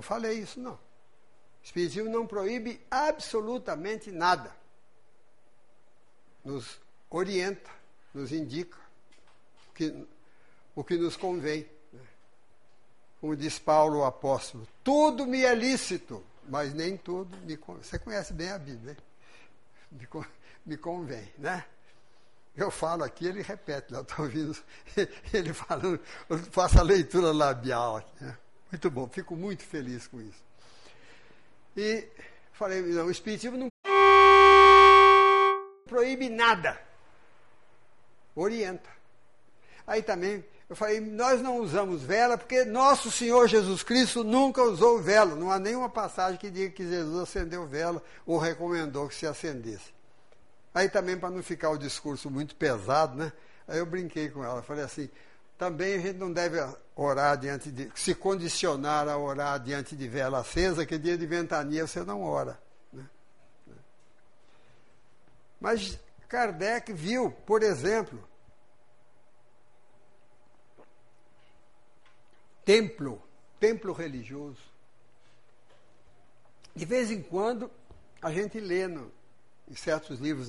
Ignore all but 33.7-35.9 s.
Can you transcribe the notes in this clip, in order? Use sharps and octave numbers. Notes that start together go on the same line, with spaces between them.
G4 C#6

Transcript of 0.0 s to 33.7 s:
falei isso, não. O Espiritismo não proíbe absolutamente nada. Nos orienta, nos indica o que, o que nos convém. Né? Como diz Paulo o apóstolo, tudo me é lícito, mas nem tudo me convém. Você conhece bem a Bíblia, me, me convém, né? Eu falo aqui, ele repete, lá estou ouvindo ele falando, eu faço a leitura labial aqui. Né? Muito bom, fico muito feliz com isso. E falei, não, o Espiritismo não